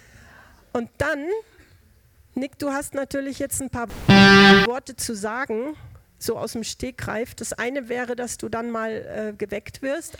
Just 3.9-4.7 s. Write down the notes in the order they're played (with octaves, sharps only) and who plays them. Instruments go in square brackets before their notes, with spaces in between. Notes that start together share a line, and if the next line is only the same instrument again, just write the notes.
[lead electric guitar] G3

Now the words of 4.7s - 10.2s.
Worte zu sagen, so aus dem Stegreif. Das eine wäre, dass du dann mal äh, geweckt wirst.